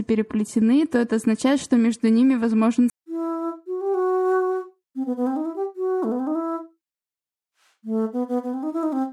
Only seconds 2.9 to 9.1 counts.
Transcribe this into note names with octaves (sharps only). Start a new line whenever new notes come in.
E4
F#4
G4
F#4
C4
B3
B3
C4
D#4
E4
G4
F#4
A3
B3
C4
D#4
E4
A3
B3
B3
B3
C4
D#4
E4
D#4
C4